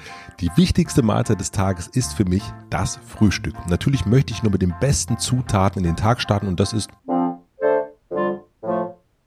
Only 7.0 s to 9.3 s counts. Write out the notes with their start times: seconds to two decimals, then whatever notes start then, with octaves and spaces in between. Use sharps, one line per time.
7.07 D3 F3 C4
7.60 D3 A3 D4 A4 C5
8.11 F2 D3 G3 F4
8.63 A2 F3 A3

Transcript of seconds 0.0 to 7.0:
Die wichtigste Mahlzeit des Tages ist für mich das Frühstück. Natürlich möchte ich nur mit den besten Zutaten in den Tag starten und das ist